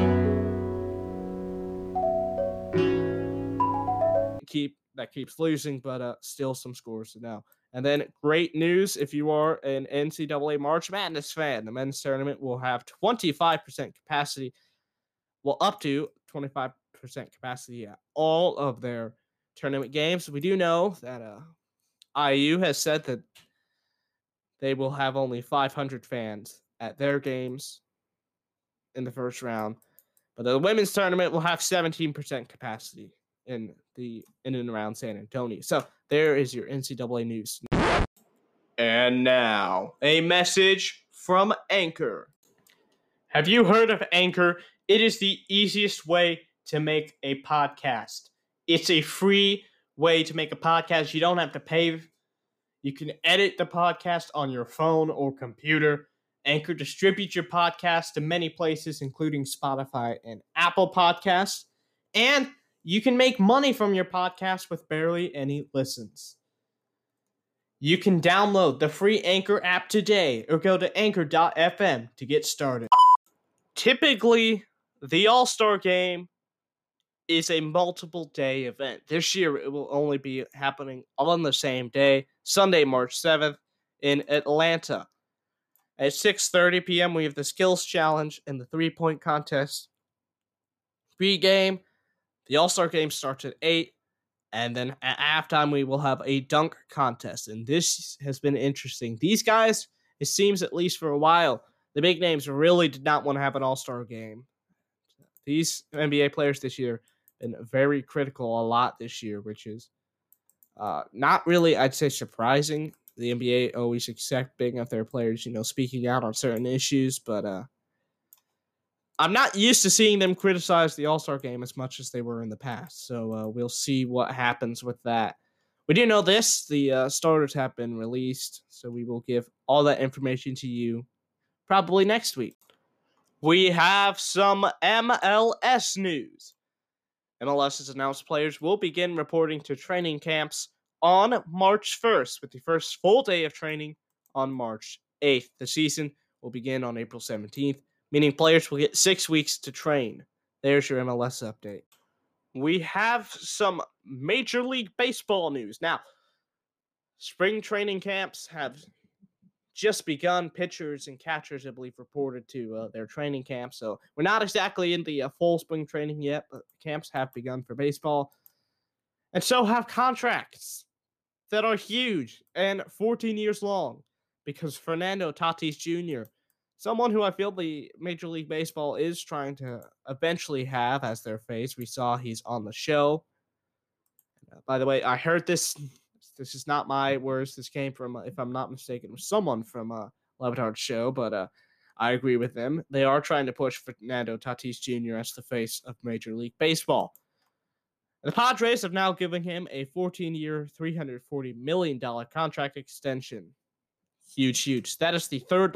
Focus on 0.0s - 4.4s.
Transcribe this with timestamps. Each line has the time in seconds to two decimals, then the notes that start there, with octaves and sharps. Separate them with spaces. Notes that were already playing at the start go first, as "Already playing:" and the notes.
Already playing: F#2 F#3 B3 E4 G#5
0.25 G#4
1.95 F#5
2.03 E5
2.38 C#5
2.73 G#2 E3 C#4 F#4
3.60 B5
3.74 G#5
3.87 F#5
4.01 E5
4.15 C#5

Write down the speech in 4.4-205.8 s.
keep that keeps losing, but uh, still some scores to know. And then great news if you are an NCAA March Madness fan, the men's tournament will have 25% capacity, well, up to 25% capacity at all of their tournament games. We do know that uh, IU has said that they will have only 500 fans at their games in the first round. But the women's tournament will have 17% capacity in the in and around San Antonio. So there is your NCAA news. And now, a message from Anchor. Have you heard of Anchor? It is the easiest way to make a podcast. It's a free way to make a podcast. You don't have to pay you can edit the podcast on your phone or computer. Anchor distributes your podcast to many places, including Spotify and Apple Podcasts. And you can make money from your podcast with barely any listens. You can download the free Anchor app today or go to anchor.fm to get started. Typically, the All Star game is a multiple day event. This year it will only be happening on the same day, Sunday, March 7th in Atlanta. At 6:30 p.m. we have the skills challenge and the three-point contest. Pre-game, the All-Star game starts at 8 and then at halftime we will have a dunk contest and this has been interesting. These guys, it seems at least for a while, the big names really did not want to have an All-Star game. These NBA players this year been very critical a lot this year, which is uh, not really, I'd say, surprising. The NBA always accepting of their players, you know, speaking out on certain issues, but uh, I'm not used to seeing them criticize the All Star game as much as they were in the past. So uh, we'll see what happens with that. We do know this the uh, starters have been released, so we will give all that information to you probably next week. We have some MLS news. MLS has announced players will begin reporting to training camps on March 1st, with the first full day of training on March 8th. The season will begin on April 17th, meaning players will get six weeks to train. There's your MLS update. We have some Major League Baseball news. Now, spring training camps have just begun. Pitchers and catchers, I believe, reported to uh, their training camp. So we're not exactly in the uh, full spring training yet, but camps have begun for baseball. And so have contracts that are huge and 14 years long because Fernando Tatis Jr., someone who I feel the Major League Baseball is trying to eventually have as their face. We saw he's on the show. Uh, by the way, I heard this. This is not my words. This came from, if I'm not mistaken, someone from uh, Le show, but uh, I agree with them. They are trying to push Fernando Tatis Jr. as the face of Major League Baseball. The Padres have now given him a 14 year, $340 million contract extension. Huge, huge. That is the third